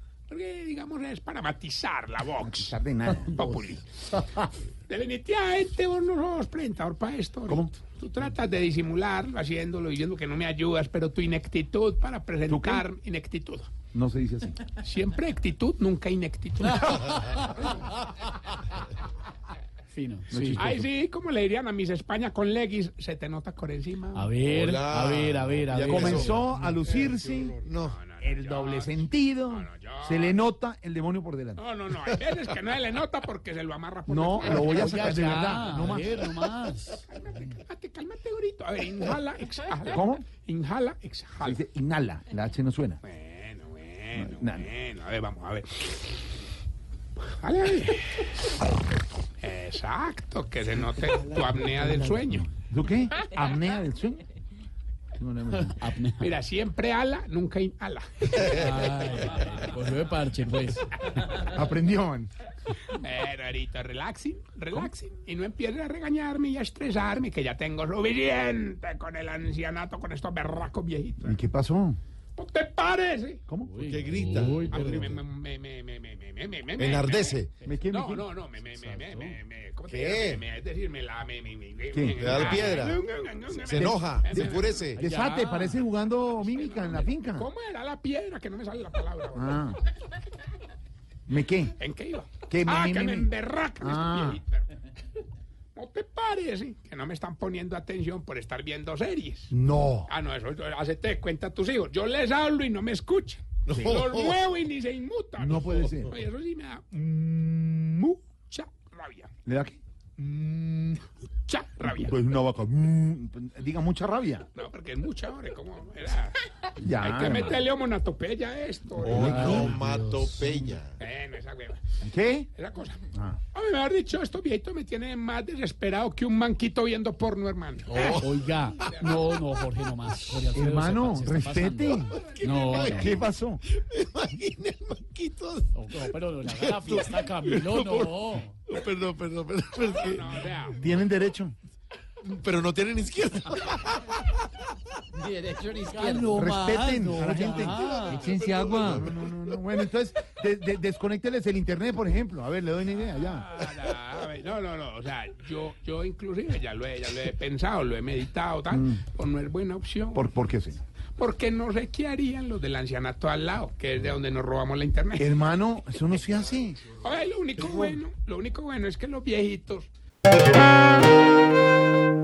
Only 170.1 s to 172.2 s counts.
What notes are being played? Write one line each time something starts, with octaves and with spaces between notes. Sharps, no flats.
G3
F3
D#3
C#3
C3 C#4
D#3 A#4
C5